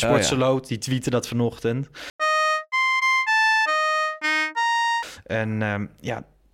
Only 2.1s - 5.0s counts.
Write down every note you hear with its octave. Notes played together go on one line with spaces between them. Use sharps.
D#5
C6
C6
A5
D#5
D#4
A#5